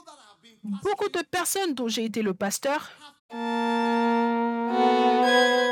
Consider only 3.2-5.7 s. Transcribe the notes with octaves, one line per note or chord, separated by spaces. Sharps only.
A#3 A5
B3 F#4 A4
B4 C5 G#6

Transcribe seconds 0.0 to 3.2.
beaucoup de personnes dont j'ai été le pasteur